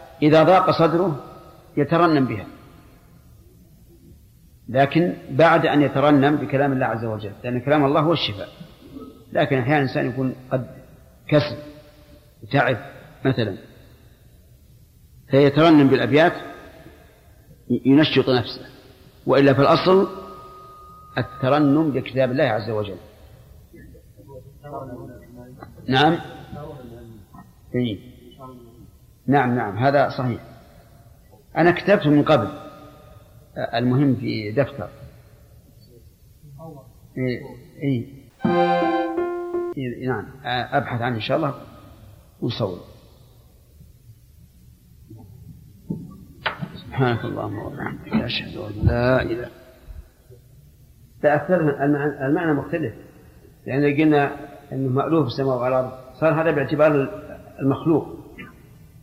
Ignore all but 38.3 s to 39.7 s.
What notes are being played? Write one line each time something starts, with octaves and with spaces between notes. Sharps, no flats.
F3 F4 C5 G5
E4
F4
F4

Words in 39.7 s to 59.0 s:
إيه نعم. أبحث عنه إن شاء الله ونصور سبحانك اللهم وبحمدك. أشهد أن لا إله. تأثر المعنى مختلف. لأن يعني قلنا أنه مألوف السماء والأرض صار هذا باعتبار المخلوق.